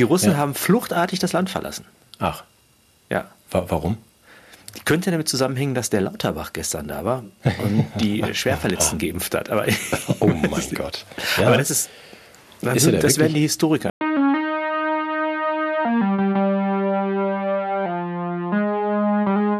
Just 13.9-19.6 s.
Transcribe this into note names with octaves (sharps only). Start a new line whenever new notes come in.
D#4
C#4
D#4
A#3
G3
G3
G3
F3
G#3
G3
G#3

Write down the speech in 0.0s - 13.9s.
Russen Ja. haben fluchtartig das Land verlassen. Ach, Ja. wa warum? Die könnte damit zusammenhängen, dass der Lauterbach gestern da war und die Schwerverletzten geimpft hat. Aber oh mein Gott. Ja. Aber das ist. Das, ist das werden die Historiker